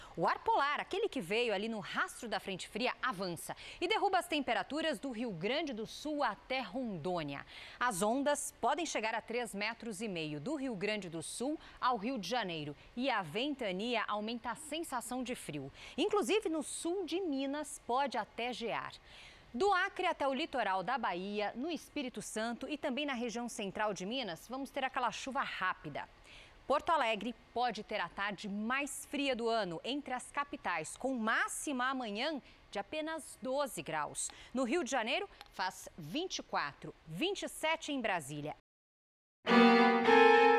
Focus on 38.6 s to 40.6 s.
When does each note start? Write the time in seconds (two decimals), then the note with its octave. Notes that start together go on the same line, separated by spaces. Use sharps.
39.46 F#3 A#3 B3 G4
40.03 C4 A4 A#4 G#5